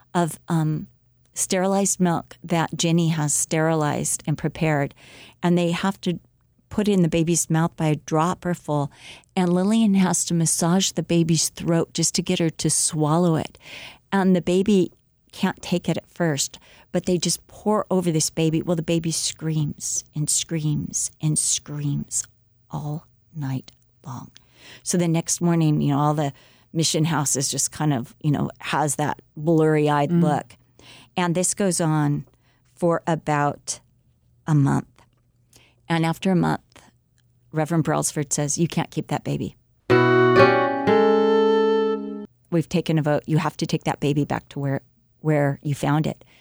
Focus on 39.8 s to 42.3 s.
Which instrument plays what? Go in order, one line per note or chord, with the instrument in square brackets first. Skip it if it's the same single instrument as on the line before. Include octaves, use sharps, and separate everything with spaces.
[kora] B2 E4 [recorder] F#4
[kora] C#4 G4 D5
[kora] G#3 [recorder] A4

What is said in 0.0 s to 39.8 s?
of um, sterilized milk that Jenny has sterilized and prepared. And they have to put in the baby's mouth by a dropper full. And Lillian has to massage the baby's throat just to get her to swallow it. And the baby can't take it at first, but they just pour over this baby. Well, the baby screams and screams and screams all night long. So the next morning, you know, all the mission houses just kind of, you know, has that blurry eyed mm. look. And this goes on for about a month. And after a month, Reverend Brelsford says, You can't keep that baby.